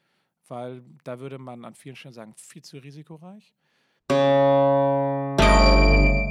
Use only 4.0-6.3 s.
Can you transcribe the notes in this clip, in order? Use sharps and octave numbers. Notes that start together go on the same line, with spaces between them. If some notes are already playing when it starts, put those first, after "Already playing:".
C#3
G1 A3 D#5 D7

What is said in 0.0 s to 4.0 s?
weil da würde man an vielen Stellen sagen, viel zu risikoreich.